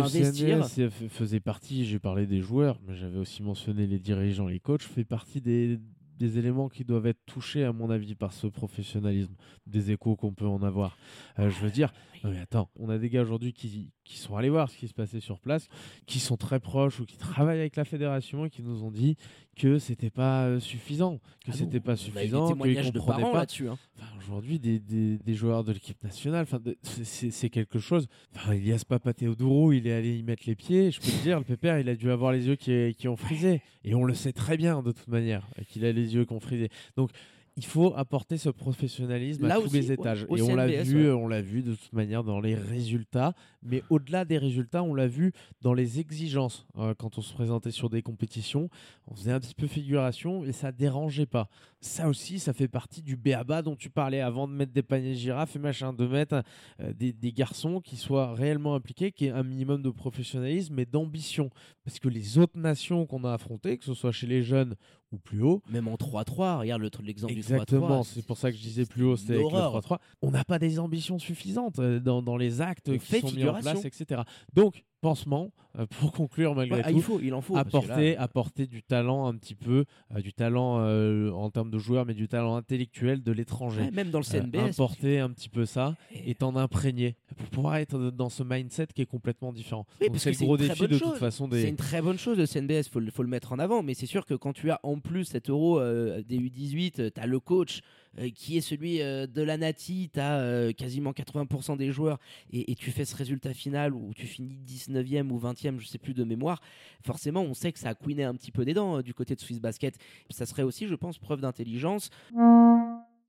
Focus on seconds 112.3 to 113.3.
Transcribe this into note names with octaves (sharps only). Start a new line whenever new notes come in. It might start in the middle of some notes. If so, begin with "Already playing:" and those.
A#3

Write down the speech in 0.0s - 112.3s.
le investir. CNBS faisait partie, j'ai parlé des joueurs, mais j'avais aussi mentionné les dirigeants, les coachs, fait partie des des éléments qui doivent être touchés, à mon avis, par ce professionnalisme, des échos qu'on peut en avoir. Euh, je veux dire, mais attends, on a des gars aujourd'hui qui, qui sont allés voir ce qui se passait sur place, qui sont très proches ou qui travaillent avec la fédération et qui nous ont dit que c'était pas euh, suffisant, que ah c'était pas suffisant, qu'ils comprenaient pas. Hein. Enfin, aujourd'hui, des, des, des, joueurs de l'équipe nationale, enfin, c'est quelque chose. Enfin, Elias Papateodoro, il est allé y mettre les pieds. Je peux te dire, le pépère, il a dû avoir les yeux qui, qui ont frisé, et on le sait très bien de toute manière qu'il a les yeux qui ont frisé. Donc il faut apporter ce professionnalisme à tous les étages. et on l'a vu, on l'a vu de toute manière dans les résultats. Mais au-delà des résultats, on l'a vu dans les exigences. Euh, quand on se présentait sur des compétitions, on faisait un petit peu figuration et ça dérangeait pas. Ça aussi, ça fait partie du béaba dont tu parlais avant de mettre des paniers girafes et machin, de mettre euh, des, des, garçons qui soient réellement impliqués, qui aient un minimum de professionnalisme et d'ambition. Parce que les autres nations qu'on a affrontées, que ce soit chez les jeunes ou plus haut. Même en 3-3, regarde l'exemple du 3-3. Exactement, c'est pour ça que je disais plus haut, c'était avec le 3-3. On n'a pas des ambitions suffisantes euh, dans, dans les actes qui sont mis en place, etc. Donc, pansement euh, pour conclure malgré tout. Il, faut, il en faut. Apporter, apporter du talent un petit peu, euh, du talent euh, en termes de joueurs, mais du talent intellectuel de l'étranger. même dans le CNBS. apporter un petit peu ça et t'en imprégner pour pouvoir être dans ce mindset qui est complètement différent. c'est le gros défi de toute façon. Des... C'est une très bonne chose le CNBS, faut, faut le mettre en avant. Mais c'est sûr que quand tu as en plus cet euro des U18, tu as le coach qui est celui de la Nati, tu as quasiment 80% des joueurs et, et, tu fais ce résultat final où tu finis 19 9e ou 20e, je sais plus de mémoire, forcément, on sait que ça a couiné un petit peu des dents euh, du côté de Swiss Basket. Ça serait aussi, je pense, preuve d'intelligence